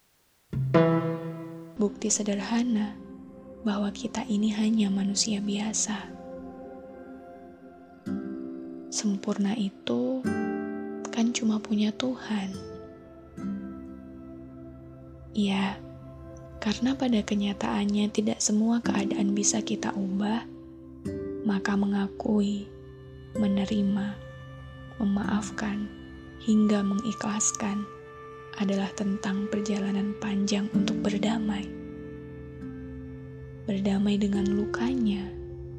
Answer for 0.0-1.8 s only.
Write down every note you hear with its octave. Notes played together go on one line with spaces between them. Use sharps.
C3
E3